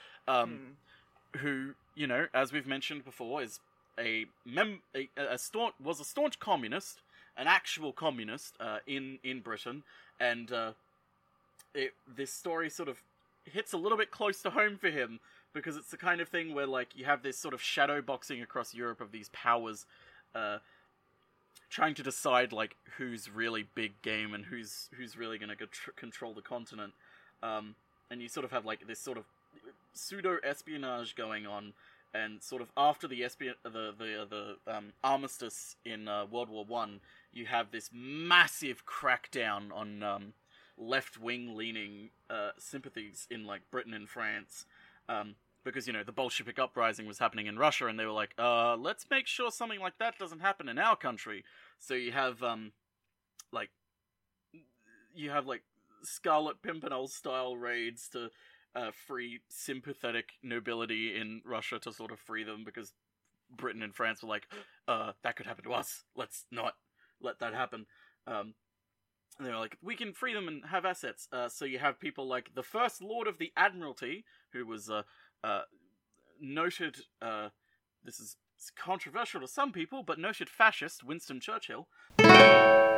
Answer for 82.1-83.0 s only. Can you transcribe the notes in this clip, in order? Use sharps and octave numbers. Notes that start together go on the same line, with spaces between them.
A4
E4
F#4
G5
C#5